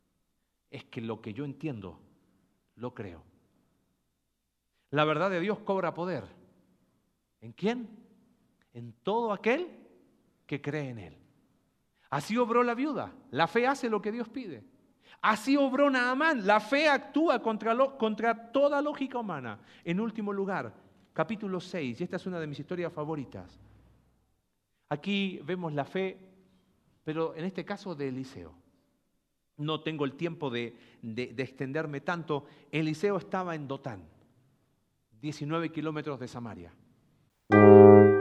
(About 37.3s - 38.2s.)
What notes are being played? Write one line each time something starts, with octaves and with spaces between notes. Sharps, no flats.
G#2 G4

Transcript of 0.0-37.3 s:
es que lo que yo entiendo, lo creo. La verdad de Dios cobra poder. ¿En quién? En todo aquel que cree en Él. Así obró la viuda. La fe hace lo que Dios pide. Así obró Naamán. La fe actúa contra, contra toda lógica humana. En último lugar, capítulo 6, y esta es una de mis historias favoritas. Aquí vemos la fe, pero en este caso de Eliseo. No tengo el tiempo de, extenderme tanto. Eliseo estaba en Dotán, 19 kilómetros de Samaria.